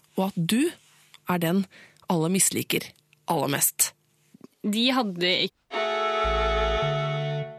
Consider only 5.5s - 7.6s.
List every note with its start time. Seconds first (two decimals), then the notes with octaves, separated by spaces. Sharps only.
5.71 A3 F#4 G#4 A4 E6
6.24 A1
6.82 D3